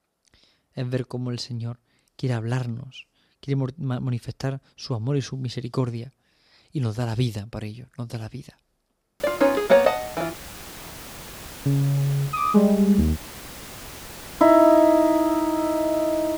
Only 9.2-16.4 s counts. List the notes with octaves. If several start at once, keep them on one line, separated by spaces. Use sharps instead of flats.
F4 D5
B3 C#4 D#4 F4 C#5
G#4
A#3 B3 C#5 F#5 A#5
D#5 F#5 A5
E3 F4
C#3
D6 D#6
G3 G#3
D#2
D#4 E4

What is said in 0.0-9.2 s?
Es ver cómo el Señor quiere hablarnos, quiere manifestar su amor y su misericordia y nos da la vida por ello, nos da la vida.